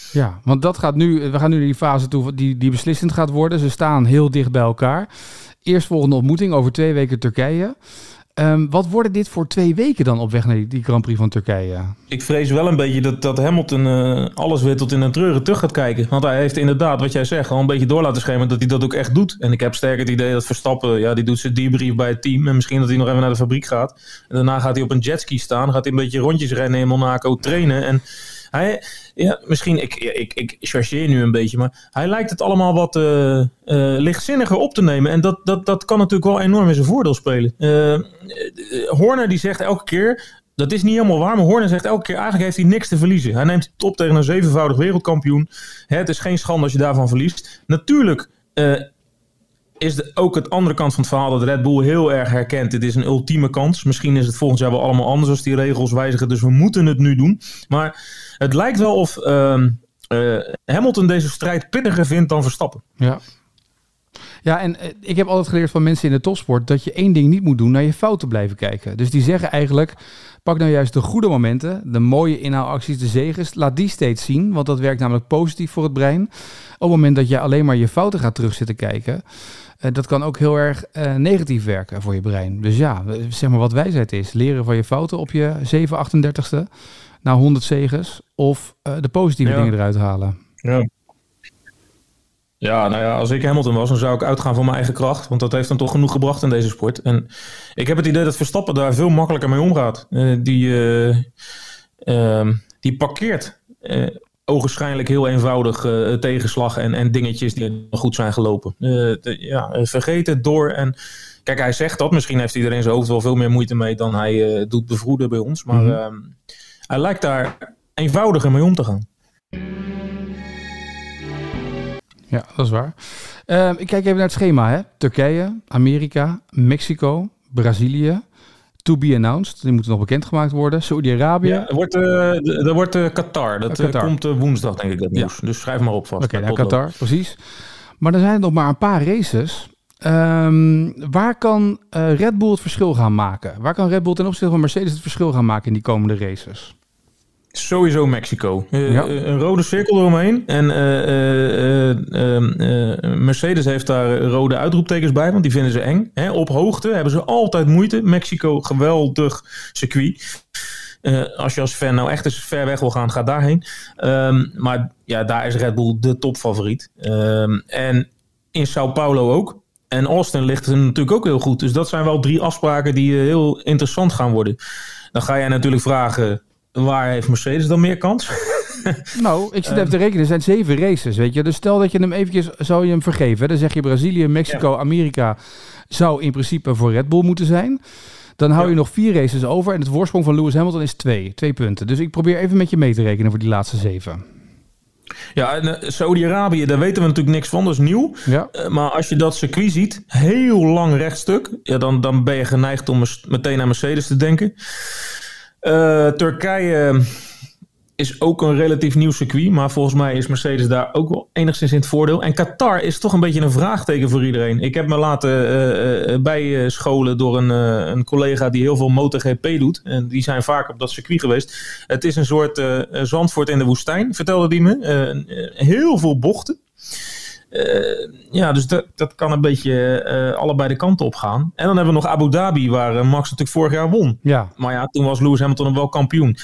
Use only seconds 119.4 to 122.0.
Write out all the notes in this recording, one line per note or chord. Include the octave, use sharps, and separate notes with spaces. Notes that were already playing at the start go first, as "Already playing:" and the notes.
D2 F#3 G3
G#5 A#6 C#7
D3 E4 G4
F1 B3 G4 C#5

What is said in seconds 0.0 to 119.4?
Ja, want dat gaat nu, we gaan nu in die fase toe die, die beslissend gaat worden. Ze staan heel dicht bij elkaar. Eerstvolgende ontmoeting over twee weken Turkije. Um, wat worden dit voor twee weken dan op weg naar die, die, Grand Prix van Turkije? Ik vrees wel een beetje dat, dat Hamilton uh, alles weer tot in een treuren terug gaat kijken. Want hij heeft inderdaad, wat jij zegt, al een beetje door laten schemeren dat hij dat ook echt doet. En ik heb sterk het idee dat Verstappen, ja, die doet zijn debrief bij het team. En misschien dat hij nog even naar de fabriek gaat. En daarna gaat hij op een jetski staan. Gaat hij een beetje rondjes rennen in Monaco trainen. En hij, ja, misschien, ik, ik, ik chargeer nu een beetje, maar hij lijkt het allemaal wat uh, uh, lichtzinniger op te nemen. En dat, dat, dat kan natuurlijk wel enorm in zijn voordeel spelen. Uh, Horner die zegt elke keer, dat is niet helemaal waar, maar Horner zegt elke keer eigenlijk heeft hij niks te verliezen. Hij neemt het op tegen een zevenvoudig wereldkampioen. Het is geen schande als je daarvan verliest. Natuurlijk is ook het andere kant van het verhaal dat Red Bull heel erg herkent. Dit is een ultieme kans. Misschien is het volgend jaar wel allemaal anders als die regels wijzigen. Dus we moeten het nu doen. Maar het lijkt wel of uh, uh, Hamilton deze strijd pittiger vindt dan Verstappen. Ja. Ja, en eh, ik heb altijd geleerd van mensen in de topsport dat je één ding niet moet doen, naar je fouten blijven kijken. Dus die zeggen eigenlijk, pak nou juist de goede momenten, de mooie inhaalacties, de zegens, laat die steeds zien, want dat werkt namelijk positief voor het brein. Op het moment dat je alleen maar je fouten gaat terugzitten kijken, uh, dat kan ook heel erg uh, negatief werken voor je brein. Dus ja, zeg maar wat wijsheid is, leren van je fouten op je 738ste, na 100 zegens, of uh, de positieve ja. dingen eruit halen. Ja. Ja, nou ja, als ik Hamilton was, dan zou ik uitgaan van mijn eigen kracht. Want dat heeft dan toch genoeg gebracht in deze sport. En ik heb het idee dat Verstappen daar veel makkelijker mee omgaat. Uh, die, uh, die parkeert ogenschijnlijk heel eenvoudig tegenslag en, en dingetjes die goed zijn gelopen. De, ja, vergeet het door. En kijk, hij zegt dat. Misschien heeft iedereen zijn hoofd wel veel meer moeite mee dan hij doet bevroeden bij ons. Maar -hmm. hij lijkt daar eenvoudiger mee om te gaan.